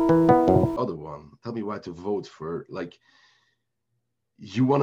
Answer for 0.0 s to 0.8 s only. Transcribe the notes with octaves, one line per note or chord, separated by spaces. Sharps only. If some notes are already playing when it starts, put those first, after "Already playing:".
Already playing: E4 A#4
E3
B3
F#2